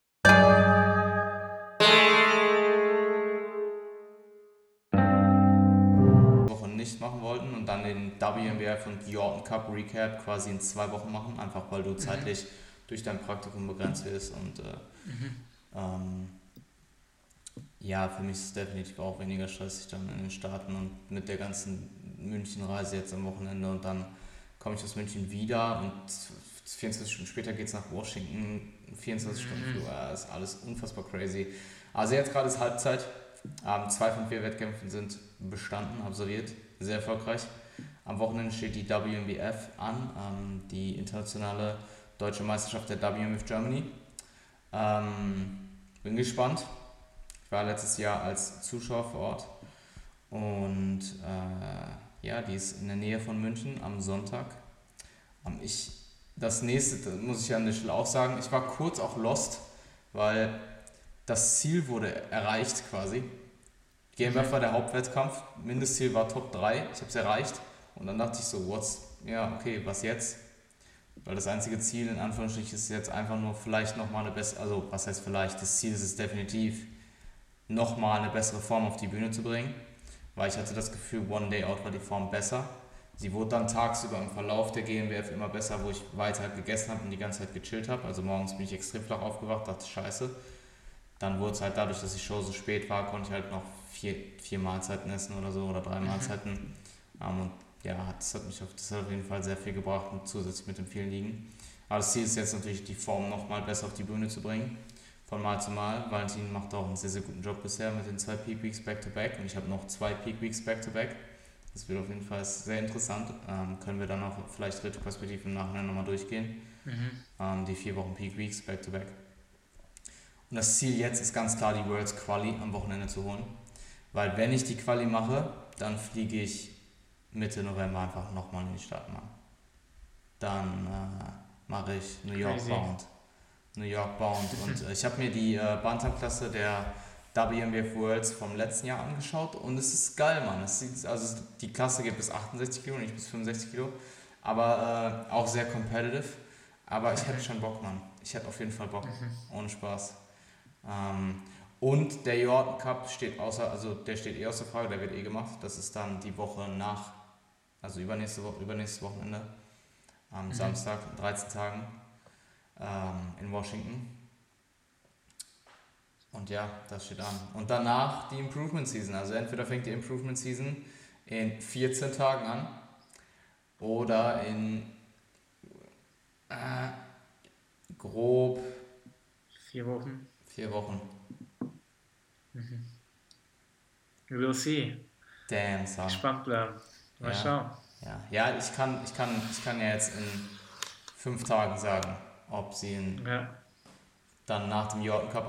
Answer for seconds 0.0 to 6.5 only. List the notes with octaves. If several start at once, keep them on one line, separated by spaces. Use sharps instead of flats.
G2 F#3 G#4 D5 D#5 G#5 G6
G#3 A3
G2 C4
A#1 C3